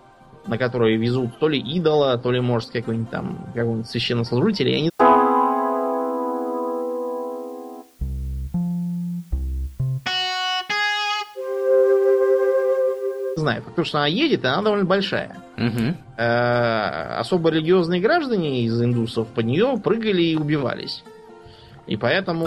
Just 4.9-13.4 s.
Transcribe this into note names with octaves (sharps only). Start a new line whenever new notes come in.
B3 C4 E4 G#4
C2
F3
C2
C3
F#4
G#4
G4 C5